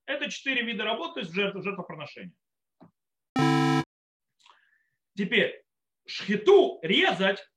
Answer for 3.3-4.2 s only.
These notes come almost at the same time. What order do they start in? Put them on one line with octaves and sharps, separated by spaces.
C4 D3 E4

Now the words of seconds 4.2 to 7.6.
Теперь, шхиту резать